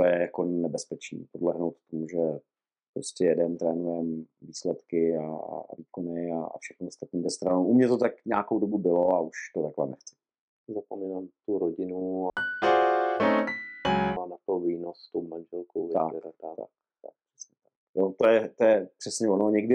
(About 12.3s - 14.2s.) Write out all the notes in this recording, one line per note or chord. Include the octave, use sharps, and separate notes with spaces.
F#6
F4 F#4 G#4 C5 D5 F#5
A3 C4 C#4 D#4
B6
C#2 F#3 G#5 F#7